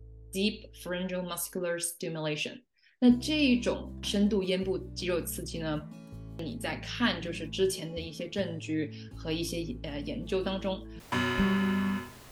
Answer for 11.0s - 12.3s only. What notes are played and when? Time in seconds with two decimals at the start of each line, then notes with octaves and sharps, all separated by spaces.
11.12 F#2 B2
11.38 G3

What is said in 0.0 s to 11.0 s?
，deep pharyngeal muscular stimulation。那这种深度咽部肌肉刺激呢，你在看就是之前的一些证据和一些呃研究当中，